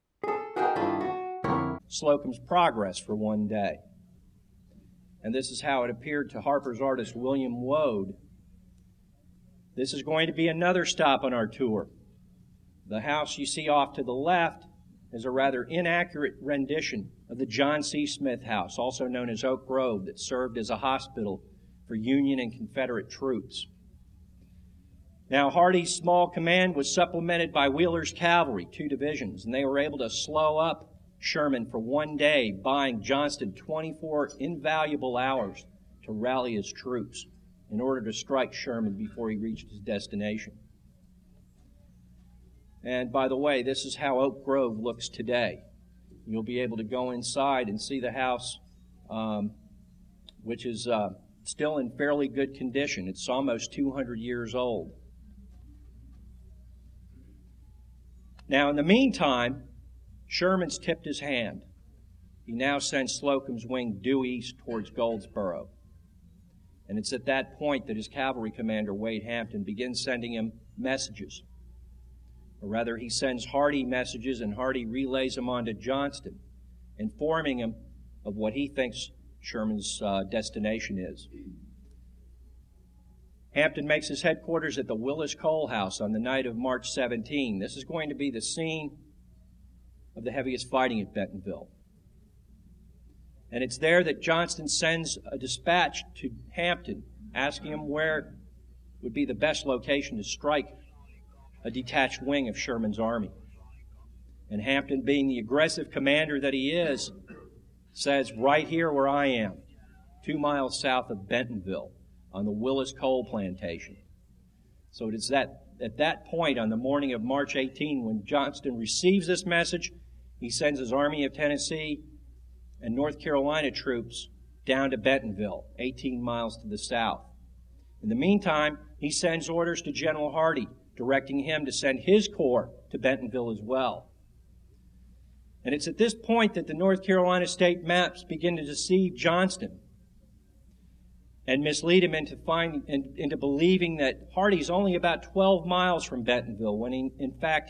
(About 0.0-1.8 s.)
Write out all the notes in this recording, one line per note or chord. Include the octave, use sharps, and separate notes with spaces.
G#4 A4
F#4 G#4 A#4 D#5 E5 G5
G2 D#3 D4 E4 F4 A4
F#4
F2 D3 A#3 E4 A#4 C#5